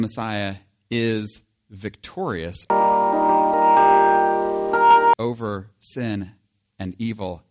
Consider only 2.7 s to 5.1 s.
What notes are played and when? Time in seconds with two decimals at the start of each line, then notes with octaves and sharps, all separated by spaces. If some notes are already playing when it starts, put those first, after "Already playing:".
Already playing: G3 A#3 D#4 F4 A#4
2.80 G4
3.12 D#4
3.29 G4
3.53 A#4
3.76 G4
4.73 A#4
4.90 A#4